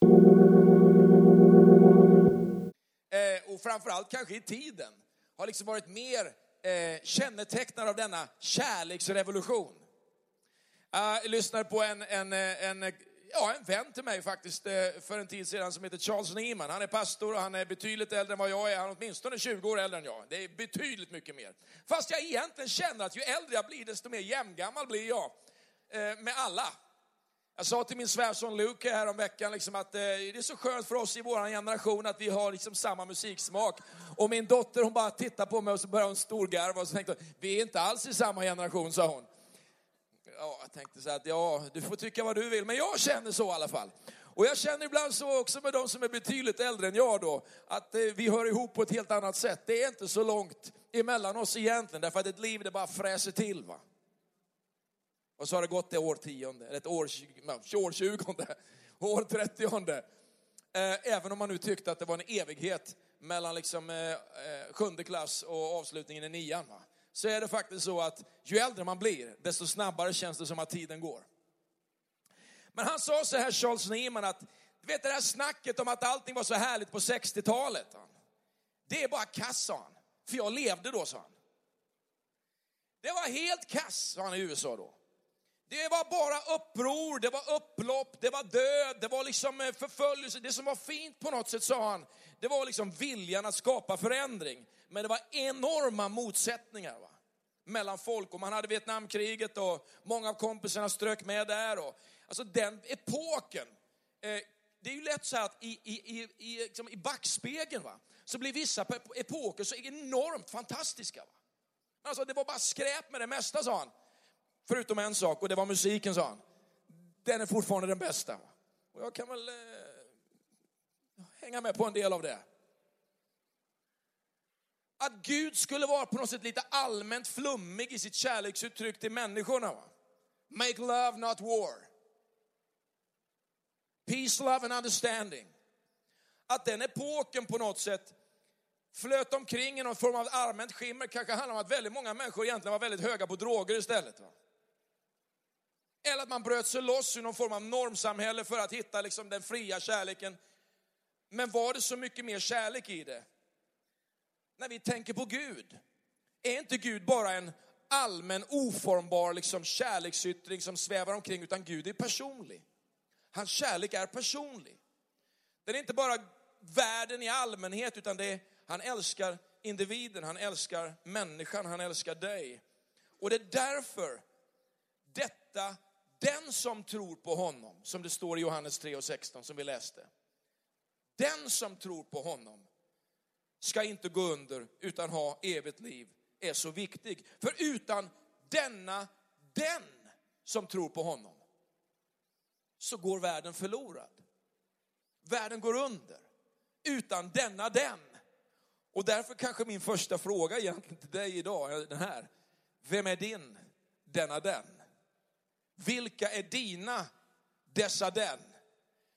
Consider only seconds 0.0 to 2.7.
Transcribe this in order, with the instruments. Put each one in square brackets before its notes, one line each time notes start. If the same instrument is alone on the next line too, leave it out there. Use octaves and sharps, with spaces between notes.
[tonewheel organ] F3 G3 A#3 F#4